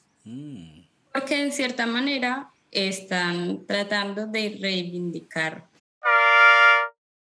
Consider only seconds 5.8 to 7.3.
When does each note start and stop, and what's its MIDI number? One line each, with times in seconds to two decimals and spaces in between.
6.05 6.83 70
6.05 6.83 74
6.05 6.83 77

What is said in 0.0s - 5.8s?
Mm. Porque en cierta manera están tratando de reivindicar